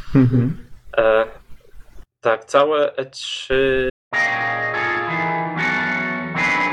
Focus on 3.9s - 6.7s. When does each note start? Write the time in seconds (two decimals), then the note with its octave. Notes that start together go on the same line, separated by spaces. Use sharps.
4.13 A#2 A#3 C#4 G#4 D#5 G5
4.74 F4 G#4 A4
5.07 D#3 E3
5.55 E2 F#3 C#4 F#4 A4
6.34 D#3 F#3 C4 D4 G#4 B4